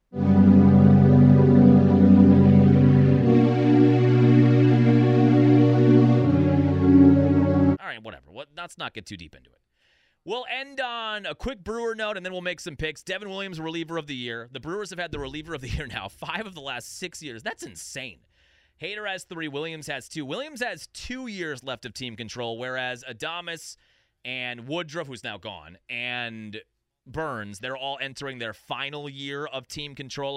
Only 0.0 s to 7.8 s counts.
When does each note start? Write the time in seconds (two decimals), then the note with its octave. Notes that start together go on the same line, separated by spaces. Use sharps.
0.11 F#2 C#3 G3 B3
3.13 B2 A#3 D4 F#4
6.16 F#2 D3 F#3 C#4